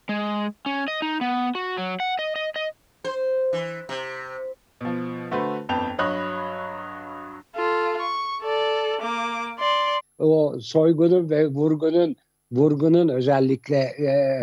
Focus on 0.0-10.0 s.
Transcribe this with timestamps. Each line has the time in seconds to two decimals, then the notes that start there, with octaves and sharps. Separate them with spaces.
0.09 G#3
0.66 C#4
0.88 D#5
1.02 D#4
1.21 B3
1.55 F#4
1.78 F#3
2.00 F#5
2.19 D#5
2.36 D#5
2.56 D#5
3.04 C5
3.53 E3
3.89 C3
4.81 B2 F3
5.31 D3 A3 F#4 B4 C5
5.69 G1 F2 B4 G5 A5 F7
5.98 G2 F#3 C#5 D#5 B5 F#6
7.55 F4 A4
8.01 C#6
8.42 A4 D5
9.01 A#3 D6
9.59 D5 C6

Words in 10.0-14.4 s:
O soygunun ve vurgunun vurgunun özellikle e,